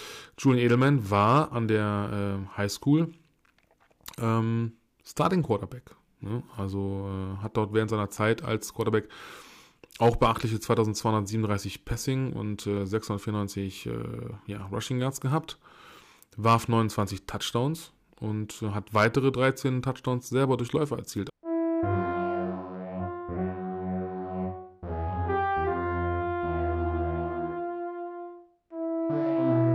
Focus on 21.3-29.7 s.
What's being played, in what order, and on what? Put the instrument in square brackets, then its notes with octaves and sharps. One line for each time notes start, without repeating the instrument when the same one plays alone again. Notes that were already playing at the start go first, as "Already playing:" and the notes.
[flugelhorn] E4
[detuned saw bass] G2 [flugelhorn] F4
[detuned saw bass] F#2
F2
F#2
[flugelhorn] F4
[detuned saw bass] F2
[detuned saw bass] F#2 [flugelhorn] F#4
[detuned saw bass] F2
[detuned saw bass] E2 [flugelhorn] G#4
[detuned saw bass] F#2
F2
[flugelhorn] G4
[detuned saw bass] E2
[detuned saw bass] F2 [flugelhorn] F4
[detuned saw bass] E2
[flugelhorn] E4
[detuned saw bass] D3
C#3
C3
B2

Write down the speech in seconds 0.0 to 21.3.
Julian Edelman war an der äh, High School ähm, Starting Quarterback. Ne? Also äh, hat dort während seiner Zeit als Quarterback auch beachtliche 2237 Passing und äh, 694 äh, ja, Rushing Yards gehabt, warf 29 Touchdowns und hat weitere 13 Touchdowns selber durch Läufer erzielt.